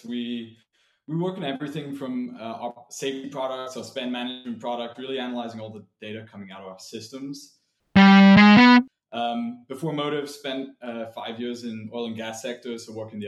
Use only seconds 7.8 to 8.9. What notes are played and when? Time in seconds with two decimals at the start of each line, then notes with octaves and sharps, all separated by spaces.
7.97 G3
8.37 G#3
8.57 B3